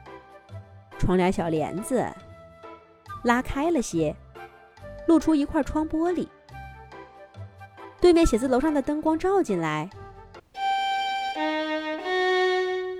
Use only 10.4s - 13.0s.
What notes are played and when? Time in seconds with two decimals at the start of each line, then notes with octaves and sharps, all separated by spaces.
10.57 G5
11.38 D#4
12.01 F#4